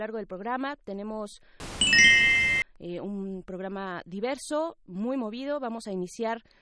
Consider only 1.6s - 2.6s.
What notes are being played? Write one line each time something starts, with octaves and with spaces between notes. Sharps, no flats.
F#7
E7
A#6
C7
G7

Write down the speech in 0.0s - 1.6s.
largo del programa. Tenemos